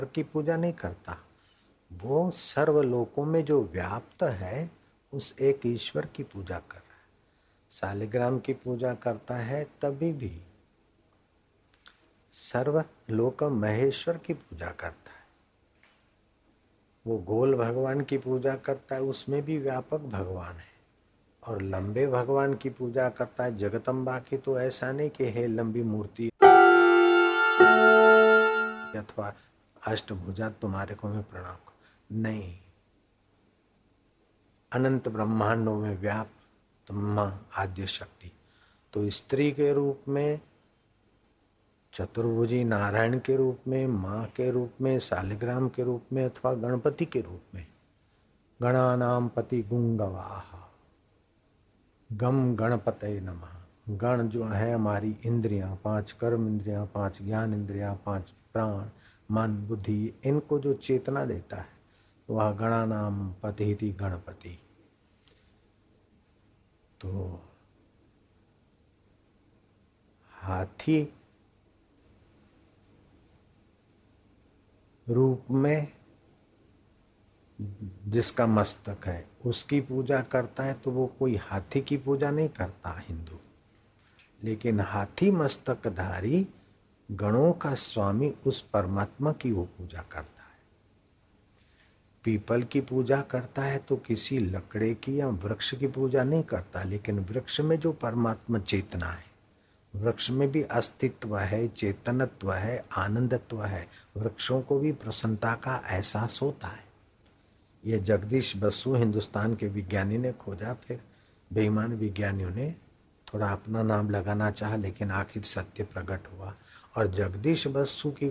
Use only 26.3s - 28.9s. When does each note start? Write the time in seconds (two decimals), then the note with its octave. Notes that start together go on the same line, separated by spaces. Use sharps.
26.42 F4 G4 A4 F#5 F6
27.60 A3 F#4